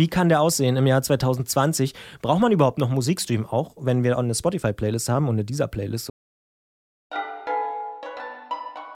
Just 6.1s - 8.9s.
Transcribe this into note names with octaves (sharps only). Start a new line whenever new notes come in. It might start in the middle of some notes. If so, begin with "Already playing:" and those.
G4 A4 F5 F#5
A4 B4 F5 G#5
B4 C#5
B3 A5
B5
F#5 C#6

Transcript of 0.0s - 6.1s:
Wie kann der aussehen im Jahr 2020? Braucht man überhaupt noch Musikstream auch, wenn wir eine Spotify-Playlist haben und eine dieser Playlist